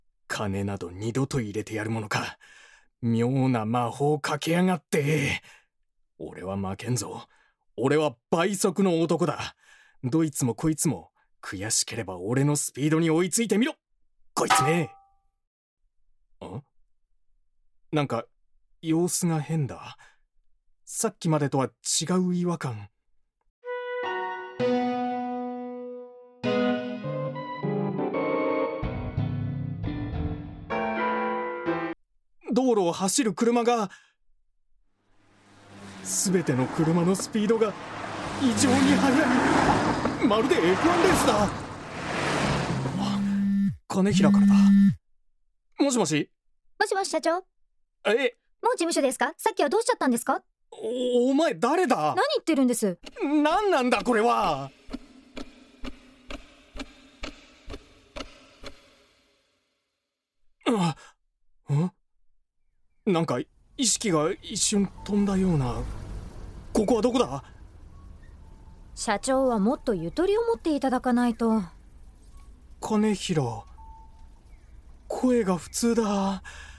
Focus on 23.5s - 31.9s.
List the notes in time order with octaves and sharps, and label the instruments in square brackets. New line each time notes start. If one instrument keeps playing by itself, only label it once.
[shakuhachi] B4
[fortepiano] F#4 A#5
[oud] B3
G#3 B3
[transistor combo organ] D3 C5
B5
D3 F3 G3 G#4
C4 D4 F#4 G4 A4
C#4 D#4 A4 A#4 C5 C#6
[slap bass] F1 B1 G2
G#2 C#3 E3 B3
D1 B1 D4
D1 G1 E2
[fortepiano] F3 A#4 C#5 [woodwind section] A3 G5
[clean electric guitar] F4 B4 B5
[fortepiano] E3 E4 C5 [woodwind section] F3 G4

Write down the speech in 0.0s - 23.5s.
金など二度と入れてやるものか。妙な魔法をかけやがって。俺は負けんぞ。俺は倍速の男だ。どいつもこいつも、悔しければ俺のスピードに追いついてみろこいつめんなんか、様子が変だ。さっきまでとは違う違和感。